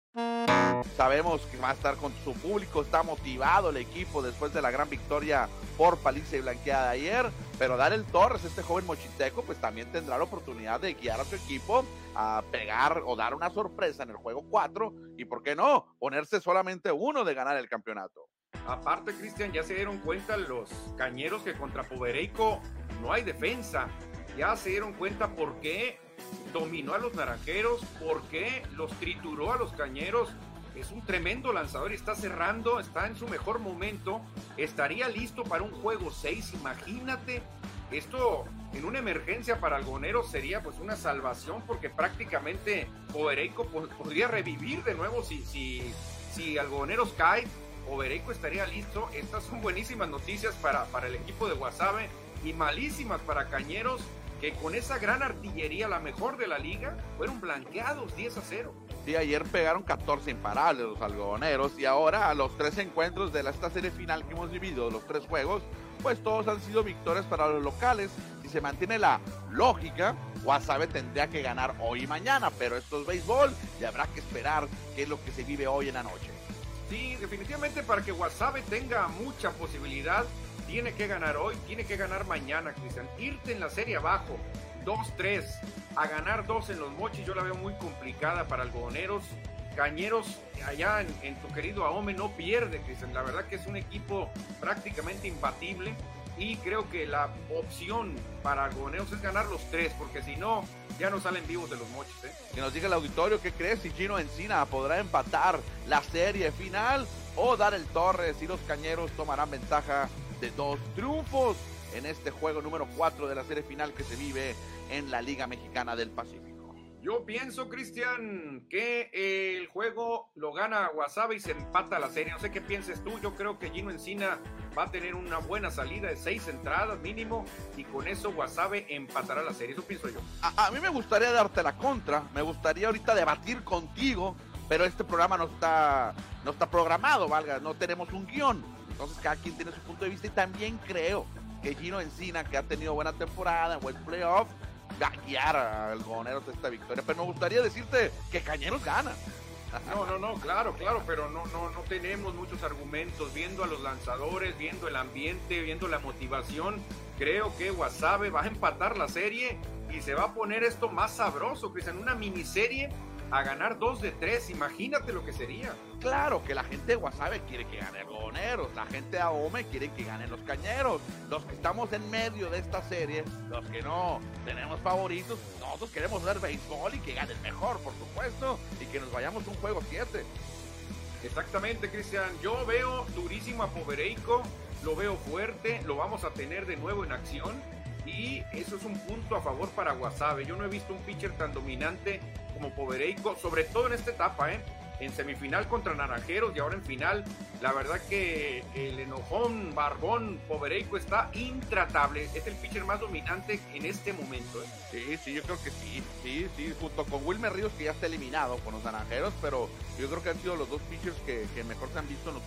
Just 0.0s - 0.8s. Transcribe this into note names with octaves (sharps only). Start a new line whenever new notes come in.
A#3
F#2 B2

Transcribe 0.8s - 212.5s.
Sabemos que va a estar con su público, está motivado el equipo después de la gran victoria por paliza y blanqueada de ayer, pero Daniel Torres, este joven mochiteco, pues también tendrá la oportunidad de guiar a su equipo a pegar o dar una sorpresa en el juego 4 y, ¿por qué no?, ponerse solamente uno de ganar el campeonato. Aparte, Cristian, ya se dieron cuenta los cañeros que contra Povereico no hay defensa. Ya se dieron cuenta por qué dominó a los naranjeros, por qué los trituró a los cañeros. Es un tremendo lanzador y está cerrando, está en su mejor momento. Estaría listo para un juego 6, imagínate. Esto en una emergencia para Algoneros sería pues una salvación porque prácticamente Povereico podría revivir de nuevo si, si, si Algoneros cae. Povereico estaría listo. Estas son buenísimas noticias para, para el equipo de Guasave y malísimas para Cañeros que con esa gran artillería, la mejor de la liga, fueron blanqueados 10 a 0. Sí, ayer pegaron 14 imparables los algodoneros y ahora a los tres encuentros de esta serie final que hemos vivido, los tres juegos, pues todos han sido victorias para los locales. Si se mantiene la lógica, Guasave tendría que ganar hoy y mañana, pero esto es béisbol y habrá que esperar qué es lo que se vive hoy en la noche. Sí, definitivamente para que Guasave tenga mucha posibilidad, tiene que ganar hoy, tiene que ganar mañana, Cristian. Irte en la serie abajo, 2-3, a ganar dos en los mochis, yo la veo muy complicada para algodoneros. Cañeros, allá en, tu querido Ahome, no pierde, Cristian. La verdad que es un equipo prácticamente imbatible. Y creo que la opción para algodoneros es ganar los tres, porque si no, ya no salen vivos de los mochis. ¿eh? Que nos diga el auditorio qué crees si Gino Encina podrá empatar la serie final o dar el Torres y los Cañeros tomarán ventaja de dos triunfos en este juego número 4 de la serie final que se vive en la Liga Mexicana del Pacífico. Yo pienso, Cristian, que el juego lo gana Guasave y se empata la serie. No sé qué pienses tú. Yo creo que Gino Encina va a tener una buena salida de seis entradas mínimo y con eso Guasave empatará la serie. Eso pienso yo. A, mí me gustaría darte la contra. Me gustaría ahorita debatir contigo, pero este programa no está, no está programado, valga. No tenemos un guion. Entonces cada quien tiene su punto de vista y también creo que Gino Encina, que ha tenido buena temporada, buen playoff, guiar a Algodoneros de esta victoria. Pero me gustaría decirte que Cañeros gana. No, no, no, claro, claro, pero no, no, no tenemos muchos argumentos. Viendo a los lanzadores, viendo el ambiente, viendo la motivación, creo que Wasabe va a empatar la serie y se va a poner esto más sabroso, en una miniserie a ganar dos de tres, imagínate lo que sería. Claro que la gente de Guasave quiere que gane Algodoneros, la gente de Ahome quiere que ganen los Cañeros. Los que estamos en medio de esta serie, los que no tenemos favoritos, nosotros queremos ver béisbol y que gane el mejor, por supuesto, y que nos vayamos un juego 7. Exactamente, Cristian. Yo veo durísimo a Povereico, lo veo fuerte, lo vamos a tener de nuevo en acción y eso es un punto a favor para Guasave. Yo no he visto un pitcher tan dominante como Povereico, sobre todo en esta etapa, ¿eh? en semifinal contra Naranjeros y ahora en final. La verdad que el enojón, barbón, Povereico está intratable. Es el pitcher más dominante en este momento. ¿eh? Sí, sí, yo creo que sí. Sí, sí, junto con Wilmer Ríos, que ya está eliminado con los Naranjeros, pero yo creo que han sido los dos pitchers que, que mejor se han visto en las